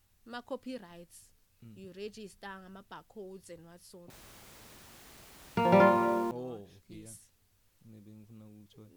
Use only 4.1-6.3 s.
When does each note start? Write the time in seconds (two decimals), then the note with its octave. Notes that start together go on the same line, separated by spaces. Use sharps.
5.57 A#3
5.65 F3
5.72 G3
5.80 F4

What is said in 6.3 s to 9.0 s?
Oh, okay, yes maybe ngifuna ukuthola.